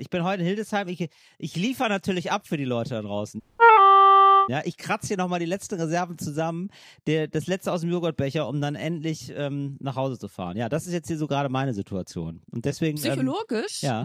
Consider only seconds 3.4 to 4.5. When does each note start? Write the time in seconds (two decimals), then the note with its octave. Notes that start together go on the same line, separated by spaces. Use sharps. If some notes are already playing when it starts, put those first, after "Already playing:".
3.61 A#4
3.70 A4
3.78 G4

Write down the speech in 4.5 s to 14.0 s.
Ja, ich kratze hier nochmal die letzten Reserven zusammen, der, das letzte aus dem Joghurtbecher, um dann endlich ähm, nach Hause zu fahren. Ja, das ist jetzt hier so gerade meine Situation. Und deswegen ähm, psychologisch ähm, ja.